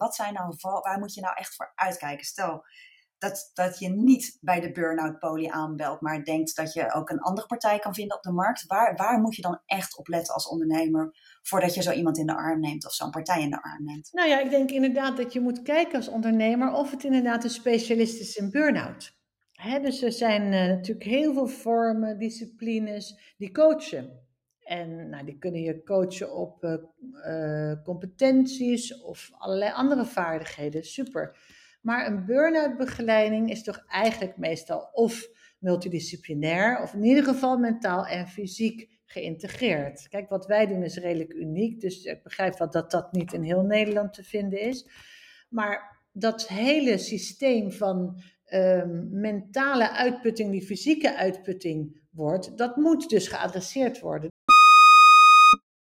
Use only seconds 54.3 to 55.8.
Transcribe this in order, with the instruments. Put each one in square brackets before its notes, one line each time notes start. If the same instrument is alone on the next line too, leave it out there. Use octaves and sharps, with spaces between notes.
[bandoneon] D#6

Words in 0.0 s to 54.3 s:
Wat zijn nou, waar moet je nou echt voor uitkijken? Stel dat, dat je niet bij de burn-out poli aanbelt, maar denkt dat je ook een andere partij kan vinden op de markt. Waar, waar moet je dan echt op letten als ondernemer voordat je zo iemand in de arm neemt of zo'n partij in de arm neemt? Nou ja, ik denk inderdaad dat je moet kijken als ondernemer of het inderdaad een specialist is in burn-out. dus er zijn uh, natuurlijk heel veel vormen, disciplines die coachen. En nou, die kunnen je coachen op uh, competenties of allerlei andere vaardigheden. Super. Maar een burn-out begeleiding is toch eigenlijk meestal of multidisciplinair, of in ieder geval mentaal en fysiek geïntegreerd. Kijk, wat wij doen is redelijk uniek, dus ik begrijp wel dat dat niet in heel Nederland te vinden is. Maar dat hele systeem van um, mentale uitputting die fysieke uitputting wordt, dat moet dus geadresseerd worden.